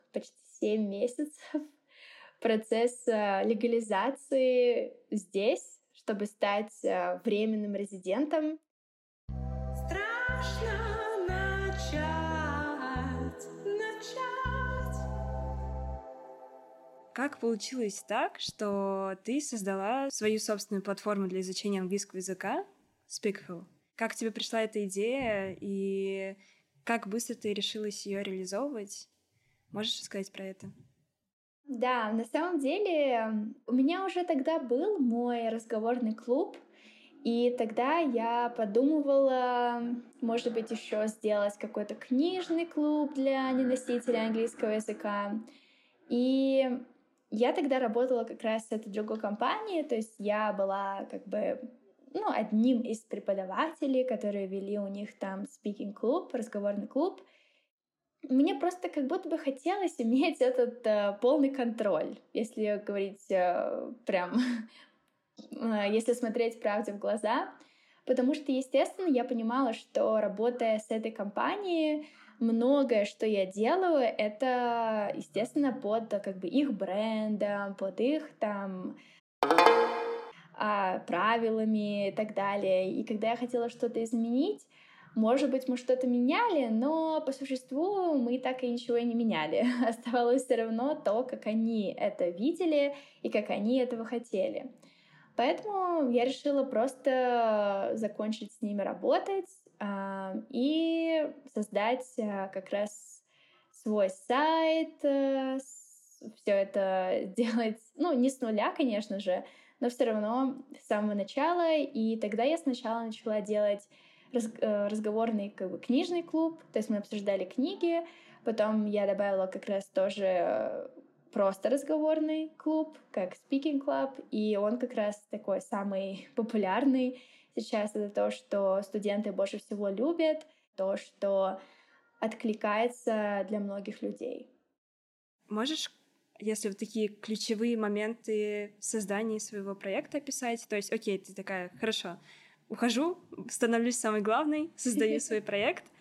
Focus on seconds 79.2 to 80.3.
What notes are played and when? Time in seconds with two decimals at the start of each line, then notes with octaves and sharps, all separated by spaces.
79.43 C#3
79.51 E3
79.58 F3
79.66 A#3